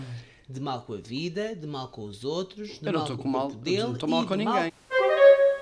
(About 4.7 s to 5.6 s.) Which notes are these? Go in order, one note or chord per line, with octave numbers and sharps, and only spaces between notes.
C5
G4
D#5
C#5